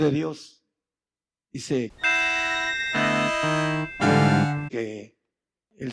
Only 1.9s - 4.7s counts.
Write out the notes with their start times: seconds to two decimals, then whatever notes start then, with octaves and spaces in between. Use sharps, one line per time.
2.04 E4 F#5 G6 A#6 C7 E7
2.95 D3 A3 B3 E4 D#5
3.43 D#3
4.01 G#2 D3 E3 G3 F5 F#5 G#5